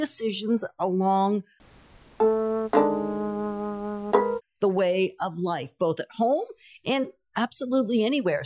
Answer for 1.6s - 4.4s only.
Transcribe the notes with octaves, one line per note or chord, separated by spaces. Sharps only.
A3 A4
D3 D#3 G#3 D4
G#3 A#4 B4